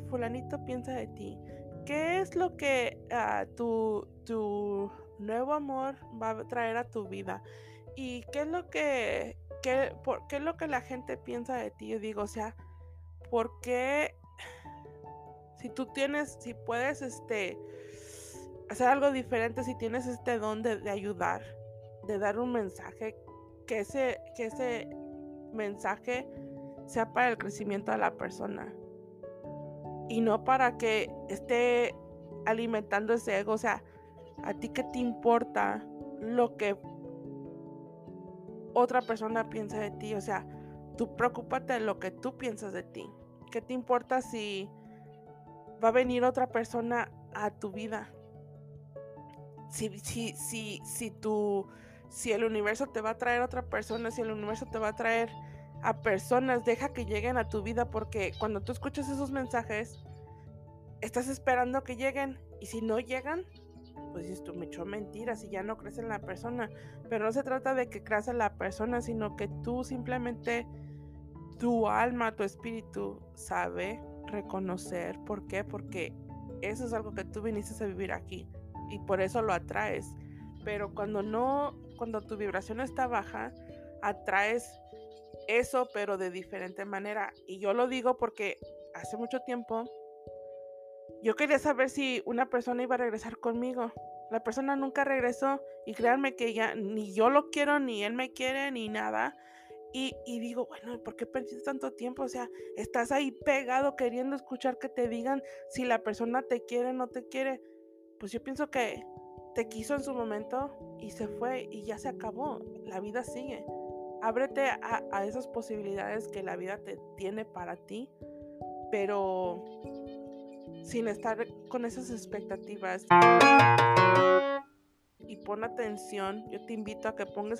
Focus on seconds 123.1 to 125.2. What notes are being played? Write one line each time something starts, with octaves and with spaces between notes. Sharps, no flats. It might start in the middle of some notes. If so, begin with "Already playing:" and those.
Already playing: F3
A#3
C#4 G#5
A#2
A#2
F#3
C#4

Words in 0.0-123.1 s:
fulanito piensa de ti? ¿Qué es lo que uh, tu, tu nuevo amor va a traer a tu vida? ¿Y qué es lo que, qué, por, qué es lo que la gente piensa de ti? Yo digo, o sea, ¿por qué si tú tienes, si puedes, este, hacer algo diferente, si tienes este don de, de ayudar, de dar un mensaje, que ese, que ese mensaje sea para el crecimiento de la persona y no para que esté alimentando ese ego. O sea, a ti qué te importa lo que otra persona piensa de ti. O sea, tú preocúpate de lo que tú piensas de ti. ¿Qué te importa si va a venir otra persona a tu vida? Si, si, si, si tú, si el universo te va a traer otra persona, si el universo te va a traer a personas, deja que lleguen a tu vida porque cuando tú escuchas esos mensajes, estás esperando que lleguen y si no llegan, pues dices tú me echó mentiras y ya no crees en la persona. Pero no se trata de que creas en la persona, sino que tú simplemente, tu alma, tu espíritu sabe reconocer. ¿Por qué? Porque eso es algo que tú viniste a vivir aquí y por eso lo atraes. Pero cuando no, cuando tu vibración está baja, atraes eso, pero de diferente manera. Y yo lo digo porque hace mucho tiempo yo quería saber si una persona iba a regresar conmigo. La persona nunca regresó y créanme que ya ni yo lo quiero, ni él me quiere, ni nada. Y, y, digo, bueno, ¿por qué perdiste tanto tiempo? O sea, estás ahí pegado queriendo escuchar que te digan si la persona te quiere o no te quiere. Pues yo pienso que te quiso en su momento y se fue y ya se acabó. La vida sigue. Ábrete a, a esas posibilidades que la vida te tiene para ti, pero sin estar con esas expectativas